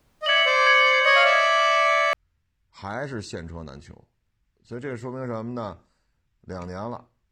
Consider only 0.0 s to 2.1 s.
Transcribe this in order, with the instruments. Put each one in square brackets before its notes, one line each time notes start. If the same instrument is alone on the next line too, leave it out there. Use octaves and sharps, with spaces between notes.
[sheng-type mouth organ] D#5
[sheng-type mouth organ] D5 E5 [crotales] G#6 C#7 F#7
[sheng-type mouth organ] C5 D5
[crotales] G#6 C#7 F#7
[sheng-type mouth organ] C#5 D#5 [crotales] G#6 C#7 F#7
[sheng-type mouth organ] F5
D5 E5